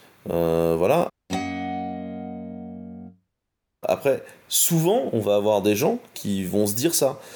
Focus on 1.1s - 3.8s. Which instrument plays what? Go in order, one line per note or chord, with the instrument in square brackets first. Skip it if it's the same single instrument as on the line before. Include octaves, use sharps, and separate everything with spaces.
[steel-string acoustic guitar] F#2 A#3 F#4 D#5 F#5